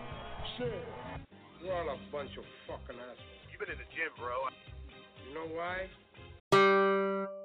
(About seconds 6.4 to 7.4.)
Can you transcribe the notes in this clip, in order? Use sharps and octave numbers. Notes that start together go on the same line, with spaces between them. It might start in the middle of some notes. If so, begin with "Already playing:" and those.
G3